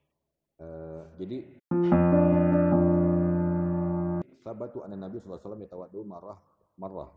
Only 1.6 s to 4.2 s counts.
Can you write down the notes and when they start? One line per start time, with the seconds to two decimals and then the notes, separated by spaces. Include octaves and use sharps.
1.71 F3
1.92 F2
2.12 D4
2.32 D4
2.52 D4
2.72 F2